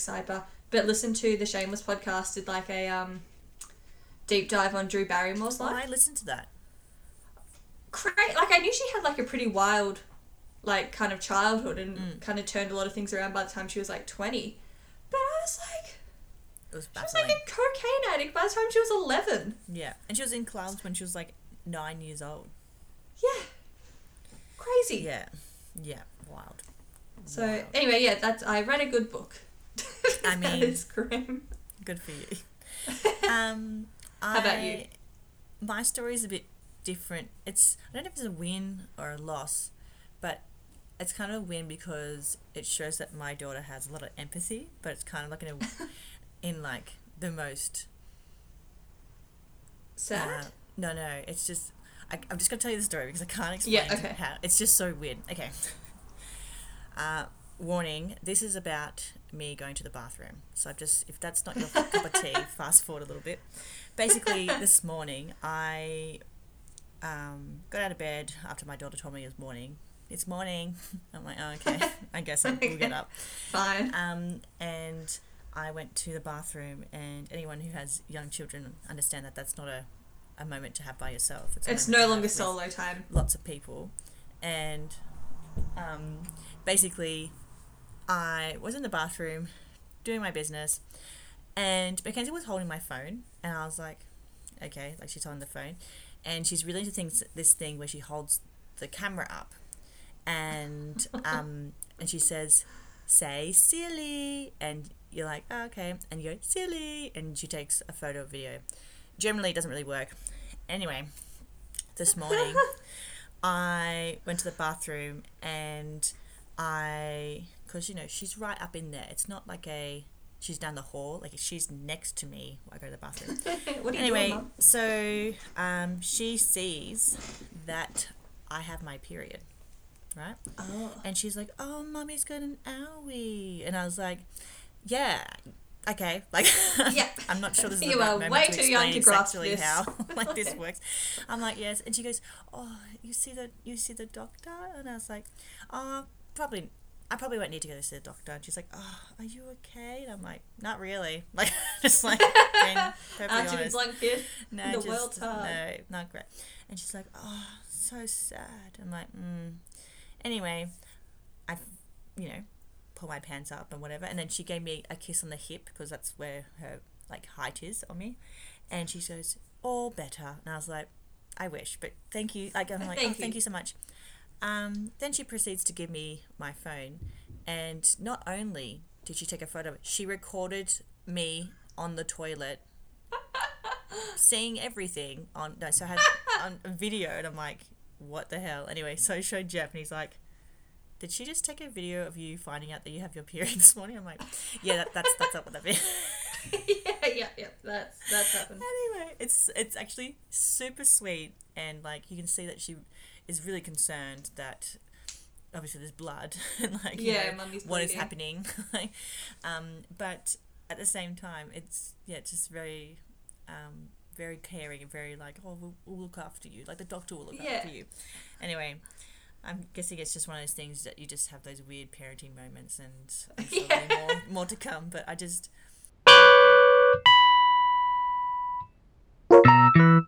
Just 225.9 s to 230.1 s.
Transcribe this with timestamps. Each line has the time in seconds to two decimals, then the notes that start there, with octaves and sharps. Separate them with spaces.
226.07 B4 C#5 D6 F#6 G6
227.06 B5
229.31 F4 A#4 C#5
229.45 B2 A#5 E6
229.75 E3 B4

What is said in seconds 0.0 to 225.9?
sidebar, but listen to the Shameless podcast did like a um deep dive on Drew Barrymore's Oh, life I listened to that. Cra- like I knew she had like a pretty wild like kind of childhood and Mm. kind of turned a lot of things around by the time she was like 20 but I was like It was she was like a cocaine addict by the time she was 11 Yeah, and she was in clubs when she was like nine years old. yeah crazy Yeah, yeah, wild. so Wild. anyway yeah that's I read a good book I mean- is grim good for you. Um, How about you? My story is a bit different. It's I don't know if it's a win or a loss, but it's kind of a win because it shows that my daughter has a lot of empathy, but it's kind of like in a, in like the most sad Uh, no, no, it's just. I, I'm just gonna tell you the story because I can't explain Yeah, okay. how. It's just so weird. Okay. Uh, warning: This is about me going to the bathroom. So I've just, if that's not your cup of tea, fast forward a little bit. Basically, this morning I um, got out of bed after my daughter told me it was morning. It's morning. I'm like, oh, okay. I guess I will get up. fine Um, and I went to the bathroom, and anyone who has young children understand that that's not a, a moment to have by yourself. a it's no longer solo time Lots of people, and um, basically, I was in the bathroom doing my business, and Mackenzie was holding my phone, and I was like, okay, like she's on the phone, and she's really into things this thing where she holds the camera up, and um, and she says, say silly, and you're like, oh, okay, and you go silly, and she takes a photo or video. Generally, it doesn't really work. Anyway, this morning, I went to the bathroom and I, because you know she's right up in there. It's not like a she's down the hall. Like she's next to me. When I go to the bathroom. what are you anyway, doing so um, she sees that I have my period, right? oh And she's like, "Oh, mommy's got an owie," and I was like, "Yeah." Okay, like Yeah. I'm not sure this is You the are way to too young to grasp exactly this. how like this works. I'm like, yes, and she goes, "Oh, you see the you see the doctor?" And I was like, "Oh, probably I probably won't need to go to see the doctor." And she's like, "Oh, are you okay?" And I'm like, "Not really." Like just like being perfectly aren't the honest. blunt kid No, the just, world's hard. no, not great. And she's like, "Oh, so sad." I'm like, "Mm." Anyway, I, you know, pull my pants up and whatever, and then she gave me a kiss on the hip because that's where her like height is on me, and she goes, "All better," and I was like, "I wish, but thank you." Like I'm like, Thank "Oh, thank you. you so much." Um, then she proceeds to give me my phone, and not only did she take a photo, she recorded me on the toilet seeing everything on no, so I had on a video and I'm like, what the hell? Anyway, so I showed Jeff and he's like, Did she just take a video of you finding out that you have your period this morning? I'm like, Yeah, that, that's that's up with that video. yeah, yeah, yeah. That's that's happened. anyway, it's it's actually super sweet and like you can see that she is really concerned that obviously there's blood and like you Yeah, know, is bleeding. happening um but at the same time it's yeah it's just very um very caring and very like oh we'll, we'll look after you like the doctor will look Yeah. after you anyway I'm guessing it's just one of those things that you just have those weird parenting moments and I'm sure there'll more, more to come but I just